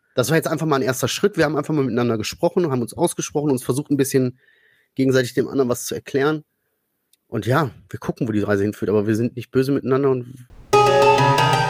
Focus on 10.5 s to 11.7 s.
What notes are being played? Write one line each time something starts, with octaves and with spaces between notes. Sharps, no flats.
G#4
F#3
A4
C#3
D#3
G5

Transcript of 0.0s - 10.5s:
Das war jetzt einfach mal ein erster Schritt. Wir haben einfach mal miteinander gesprochen und haben uns ausgesprochen uns versucht, ein bisschen gegenseitig dem anderen was zu erklären. Und ja, wir gucken, wo die Reise hinführt, aber wir sind nicht böse miteinander und